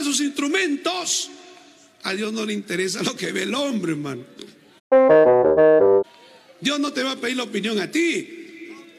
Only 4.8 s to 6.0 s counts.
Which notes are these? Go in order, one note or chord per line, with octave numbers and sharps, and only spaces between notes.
C4
D#3
B2
D#2
D#3
G2